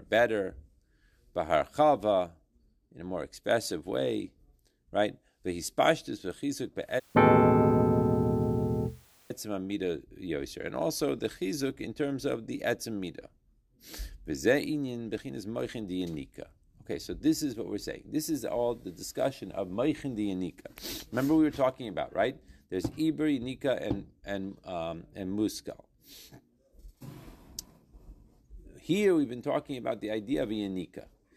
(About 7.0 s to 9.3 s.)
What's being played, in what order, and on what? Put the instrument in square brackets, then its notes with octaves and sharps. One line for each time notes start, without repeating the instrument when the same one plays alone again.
[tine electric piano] A1 D#2 B2 G#3 A4 G5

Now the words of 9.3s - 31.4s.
also the chizuk in terms of the etzem. Okay, so this is what we're saying. This is all the discussion of moichin diyanika. Remember we were talking about, right? There's Iber, Yanika, and and um, and Muskal. Here we've been talking about the idea of Yanika.